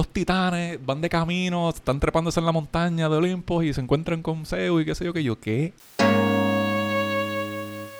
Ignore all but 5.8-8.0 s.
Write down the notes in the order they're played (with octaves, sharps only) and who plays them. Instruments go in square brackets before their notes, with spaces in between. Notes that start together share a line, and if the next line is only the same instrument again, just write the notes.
[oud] G#2 A#3 C#4 [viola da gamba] C#5